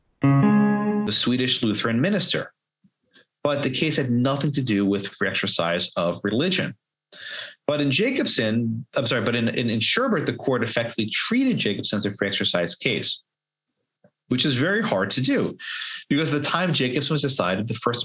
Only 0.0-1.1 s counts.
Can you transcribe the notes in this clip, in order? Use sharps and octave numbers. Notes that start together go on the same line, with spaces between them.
C#3
G#3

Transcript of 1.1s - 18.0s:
a Swedish Lutheran minister but the case had nothing to do with free exercise of religion. But in Jacobson, I'm sorry, but in, in, in Sherbert, the court effectively treated Jacobson as a free exercise case, which is very hard to do because the time Jacobson was decided, the First